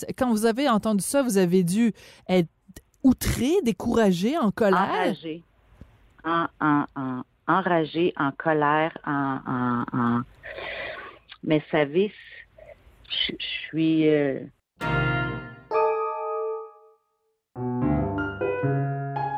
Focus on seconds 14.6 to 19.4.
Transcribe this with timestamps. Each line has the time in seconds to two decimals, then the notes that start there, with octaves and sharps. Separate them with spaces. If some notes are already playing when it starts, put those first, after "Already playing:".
14.81 A#1 F2 C3 D#3 G3 A#3 F4
15.71 A4 D#5 G#5 D6 D#6
17.56 B2
17.81 D2
17.96 G2
18.18 F6
18.41 B4
18.63 C#3
19.16 G#5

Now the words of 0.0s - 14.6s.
Quand vous avez entendu ça, vous avez dû être outré, découragé, en colère? Enragé. En, en, en, enragé, en colère, en, en, Mais savez, je, je suis euh,